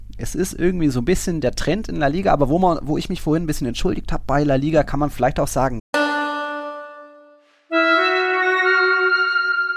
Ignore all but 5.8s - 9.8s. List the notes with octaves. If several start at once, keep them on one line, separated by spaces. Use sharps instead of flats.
D4
E4 E5 F6
F#4
A#6
F6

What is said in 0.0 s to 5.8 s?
es ist irgendwie so ein bisschen der Trend in La Liga, aber wo, man, wo ich mich vorhin ein bisschen entschuldigt habe bei La Liga, kann man vielleicht auch sagen,